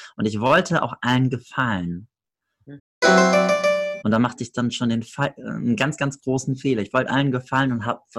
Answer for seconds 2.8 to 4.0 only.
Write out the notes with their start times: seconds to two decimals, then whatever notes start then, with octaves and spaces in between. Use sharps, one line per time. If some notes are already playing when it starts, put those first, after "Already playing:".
3.02 F#3 C4 E4 B4
3.18 C5
3.33 D5
3.49 D5
3.64 D5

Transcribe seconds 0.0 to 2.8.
Und ich wollte auch allen gefallen. Mhm.